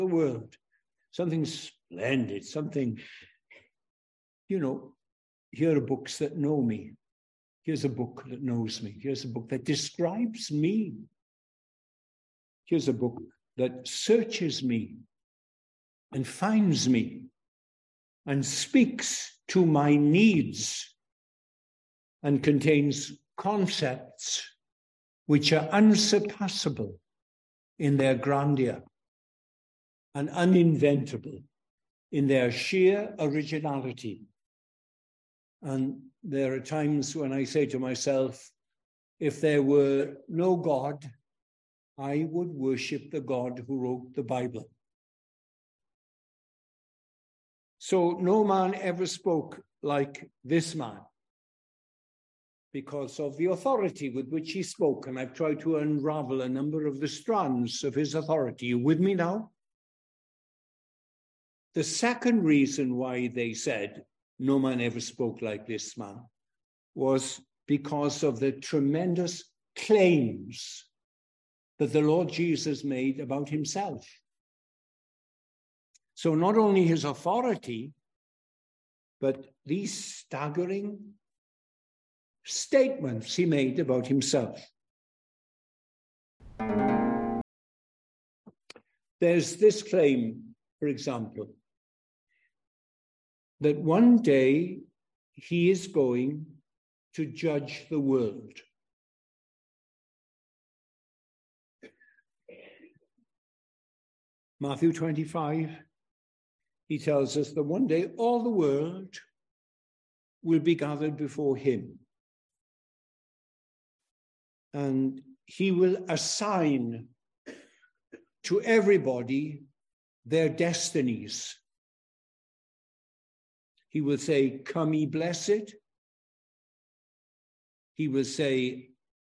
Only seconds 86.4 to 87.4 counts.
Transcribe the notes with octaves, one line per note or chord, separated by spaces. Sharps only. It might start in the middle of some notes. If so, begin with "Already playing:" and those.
A2
G#2
C3
A#2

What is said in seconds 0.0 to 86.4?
the world, something splendid, something, you know, here are books that know me. Here's a book that knows me. Here's a book that describes me. Here's a book that searches me and finds me and speaks to my needs and contains concepts which are unsurpassable in their grandeur and uninventable in their sheer originality. And there are times when I say to myself, if there were no God, I would worship the God who wrote the Bible. So no man ever spoke like this man because of the authority with which he spoke. And I've tried to unravel a number of the strands of his authority. You with me now? The second reason why they said no man ever spoke like this man was because of the tremendous claims that the Lord Jesus made about himself. So, not only his authority, but these staggering statements he made about himself.